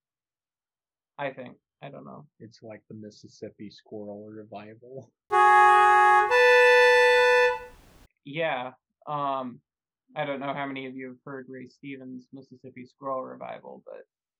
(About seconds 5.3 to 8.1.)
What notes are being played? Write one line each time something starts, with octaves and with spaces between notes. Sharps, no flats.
F#4 G#4
B4 A5